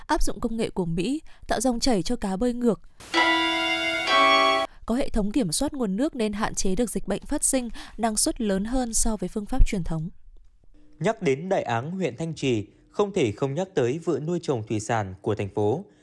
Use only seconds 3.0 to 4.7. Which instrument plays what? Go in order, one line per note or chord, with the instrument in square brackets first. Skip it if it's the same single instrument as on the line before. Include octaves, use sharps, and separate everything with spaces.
[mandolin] E4 B5 [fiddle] F5 F#5
[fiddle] C#4 E4 [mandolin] G4 [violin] C#6